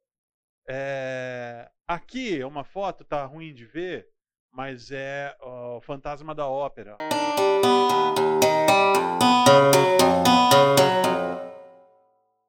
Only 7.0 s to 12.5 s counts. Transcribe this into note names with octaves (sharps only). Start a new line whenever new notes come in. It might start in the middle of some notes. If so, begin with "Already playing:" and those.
Already playing: D#3
D4
G3
B3
D#2
D#2
D#3
G3
F2
B3
C#3
F#3
F2
B3
C#3
F#3
F2